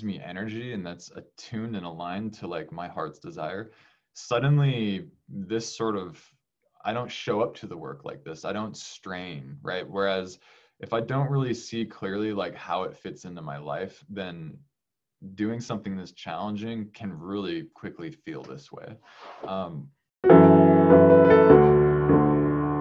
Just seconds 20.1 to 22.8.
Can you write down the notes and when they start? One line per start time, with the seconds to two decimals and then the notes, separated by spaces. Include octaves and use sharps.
20.24 F#4
20.29 F#2 E3 A4
20.90 F#2 E3 B4
21.10 B4
21.25 B4
21.30 A4
21.50 D2 D3 F#4
22.09 D2 D3